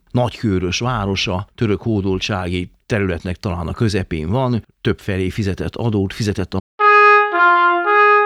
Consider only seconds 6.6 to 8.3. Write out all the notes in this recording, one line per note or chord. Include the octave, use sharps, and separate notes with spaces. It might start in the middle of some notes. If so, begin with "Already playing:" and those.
G#4
F4
G#4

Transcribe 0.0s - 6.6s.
Nagykőrös városa, török hódoltsági területnek talán a közepén van, több felé fizetett adót, fizetett a